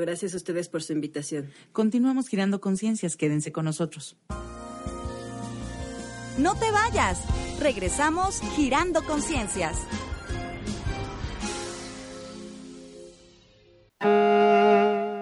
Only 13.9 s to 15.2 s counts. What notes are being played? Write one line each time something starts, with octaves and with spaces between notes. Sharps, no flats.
G#3 F5